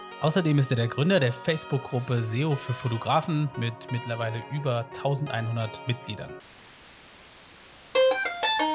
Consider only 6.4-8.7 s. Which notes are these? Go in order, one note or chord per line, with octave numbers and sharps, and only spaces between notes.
C5
G5
F5
A5
D#4